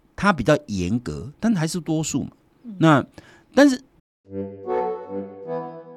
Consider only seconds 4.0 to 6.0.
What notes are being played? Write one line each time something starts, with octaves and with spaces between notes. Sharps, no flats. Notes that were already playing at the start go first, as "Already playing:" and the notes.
G2
F#3 B3 F#4 A4
G2
E3 B3 E4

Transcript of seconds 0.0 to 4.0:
它比较严格，但还是多数嘛。那但是